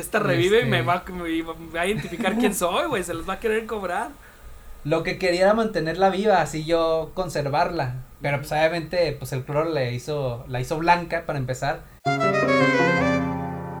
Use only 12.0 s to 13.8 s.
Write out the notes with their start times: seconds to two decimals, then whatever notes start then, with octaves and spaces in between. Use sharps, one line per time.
12.05 C#3 F5
12.19 G3 E5
12.33 D#5
12.43 C4 C#5
12.60 C#3 C5
12.74 B4
12.79 F3
12.88 C5
12.97 F2 D5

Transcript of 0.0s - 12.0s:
Esta revive y Este- me va, me va a identificar quién soy, güey, se los va a querer cobrar. Lo que quería era mantenerla viva, así yo conservarla. Pero pues obviamente pues el cloro le hizo, la hizo blanca para empezar.